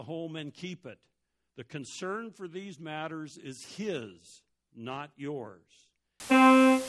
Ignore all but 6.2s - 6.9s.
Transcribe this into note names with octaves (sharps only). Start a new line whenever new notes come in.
C4